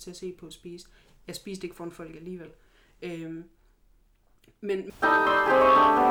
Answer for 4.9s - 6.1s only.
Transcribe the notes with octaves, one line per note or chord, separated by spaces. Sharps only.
G3 D#4 A4 G5
D5 C6 E6
C4 D#4 G4 G#4
C#5 D#5 E5 C#6
A3 D4 G5
G3 B3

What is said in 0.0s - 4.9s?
til at se på at spise. Jeg spiste ikke foran folk alligevel. Øhm, men,